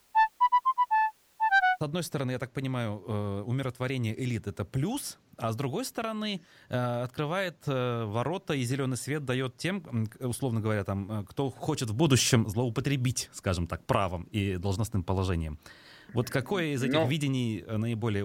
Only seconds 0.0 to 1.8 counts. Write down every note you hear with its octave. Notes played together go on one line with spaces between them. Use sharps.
A5
B5
B5
C6
B5
A5
A5
G5
F#5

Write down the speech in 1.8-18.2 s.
одной стороны, я так понимаю, э, умиротворение элит это плюс, а с другой стороны, э, открывает э, ворота и зеленый свет дает тем, условно говоря, там, кто хочет в будущем злоупотребить, скажем так, правом и должностным положением. Вот какое из этих Но... видений наиболее